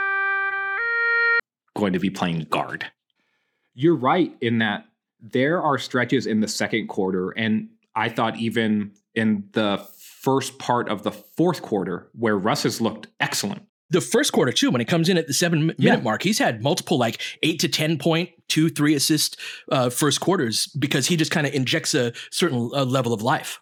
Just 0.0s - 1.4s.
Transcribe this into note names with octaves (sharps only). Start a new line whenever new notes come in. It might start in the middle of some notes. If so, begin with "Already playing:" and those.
Already playing: G4
G4
A#4